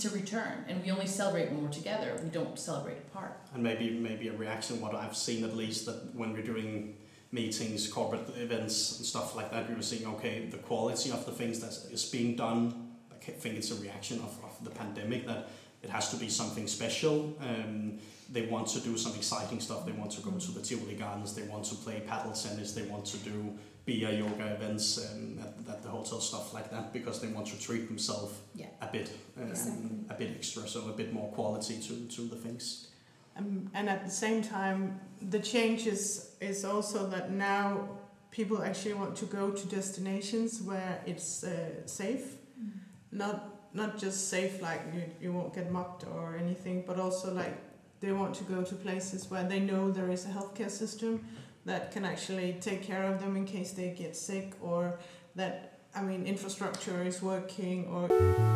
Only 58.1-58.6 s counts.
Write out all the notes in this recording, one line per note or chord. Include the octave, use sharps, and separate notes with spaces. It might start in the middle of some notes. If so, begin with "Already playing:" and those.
Already playing: F#4 A4
F#2
A2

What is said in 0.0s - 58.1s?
to return. And we only celebrate when we're together. We don't celebrate apart. and maybe maybe a reaction what I've seen at least that when we're doing meetings, corporate events and stuff like that, we were seeing okay the quality of the things that is being done. Think it's a reaction of, of the pandemic that it has to be something special. Um, they want to do some exciting stuff. They want to go to the Tivoli Gardens. They want to play paddle tennis. They want to do beer yoga events um, at, at the hotel stuff like that because they want to treat themselves Yeah. a bit, um, Exactly. a bit extra, so a bit more quality to, to the things. Um, and at the same time, the change is, is also that now people actually want to go to destinations where it's uh, safe. Not not just safe like you, you won't get mocked or anything, but also like they want to go to places where they know there is a healthcare system that can actually take care of them in case they get sick or that I mean infrastructure is working or